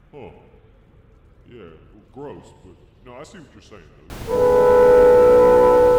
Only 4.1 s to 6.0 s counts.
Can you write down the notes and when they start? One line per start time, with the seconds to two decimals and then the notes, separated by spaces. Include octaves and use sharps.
4.29 G#1 G2 D#3 G#3 A4 B4
5.10 B1 A2 F#3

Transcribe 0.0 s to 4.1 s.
Huh. Yeah, well, gross, but no, I see what you're saying, though.